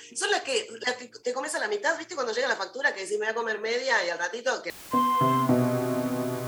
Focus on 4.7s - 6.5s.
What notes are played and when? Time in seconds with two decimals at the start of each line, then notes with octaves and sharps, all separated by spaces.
4.92 B3 C6
5.21 C3
5.49 B2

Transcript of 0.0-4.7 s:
Son las que, las que te comes a la mitad, ¿viste? Cuando llega la factura que decís me voy a comer media y al ratito que